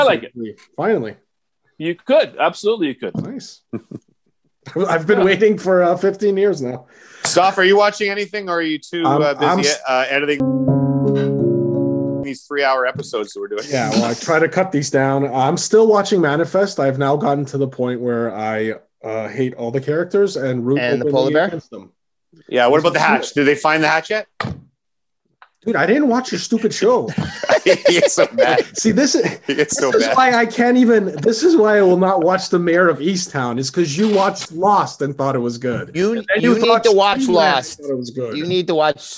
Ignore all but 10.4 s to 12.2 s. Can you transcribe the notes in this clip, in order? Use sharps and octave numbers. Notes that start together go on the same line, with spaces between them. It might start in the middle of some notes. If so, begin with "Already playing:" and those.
Already playing: C#3 C4
C#3
G#3
A#2
C#4